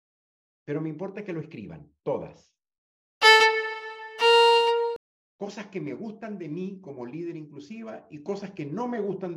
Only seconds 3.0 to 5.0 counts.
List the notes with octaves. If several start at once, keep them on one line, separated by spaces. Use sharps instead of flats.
A4
A#4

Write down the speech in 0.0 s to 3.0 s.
pero me importa que lo escriban, todas.